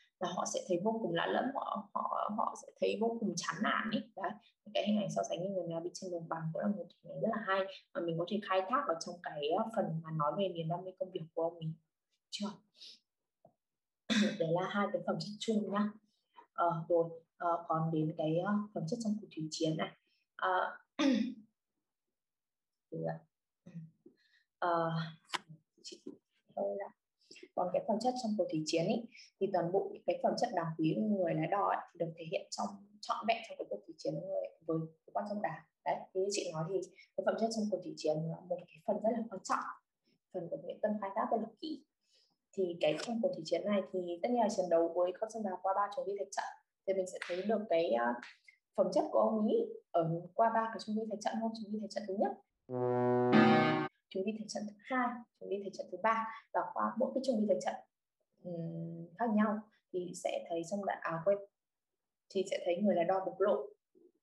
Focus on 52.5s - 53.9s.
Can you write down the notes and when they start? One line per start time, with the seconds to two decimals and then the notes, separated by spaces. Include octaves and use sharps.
52.71 B2
53.33 A2 D#3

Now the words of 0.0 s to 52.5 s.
là họ sẽ thấy vô cùng lạ lẫm, họ họ họ sẽ thấy vô cùng chán nản ấy. Đấy, cái hình ảnh so sánh như người mèo đi trên đồng bằng cũng là một hình ảnh rất là hay mà mình có thể khai thác ở trong cái ờ, phần mà nói về niềm đam mê công việc của ông mình chưa? đấy là hai cái phẩm chất chung nhá. À, rồi à, còn đến cái uh, phẩm chất trong cuộc thủy chiến này. À, uh, thôi là còn cái phẩm chất trong cuộc thủy chiến ấy, thì toàn bộ những cái phẩm chất đáng quý của người lái đò ấy, thì được thể hiện trong trọn vẹn trong cái cuộc thủy chiến với, với quan trong đảng đấy như chị nói thì cái phẩm chất trong cuộc thủy chiến là một cái phần rất là quan trọng. Phần của nguyễn tân khai thác rất là kỹ thì cái trong cuộc thủy chiến này thì tất nhiên là trận đấu với con sông đào qua ba chung đi thạch trận. Thì mình sẽ thấy được cái uh, phẩm chất của ông ý ở qua ba cái chung vi thạch trận không chung vi thạch trận thứ nhất